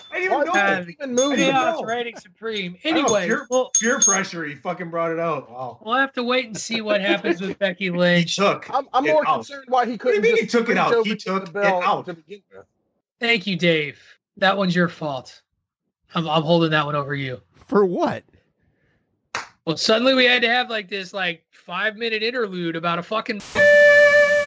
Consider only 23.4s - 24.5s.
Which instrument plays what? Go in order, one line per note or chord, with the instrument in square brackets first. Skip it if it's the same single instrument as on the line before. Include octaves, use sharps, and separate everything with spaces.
[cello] D5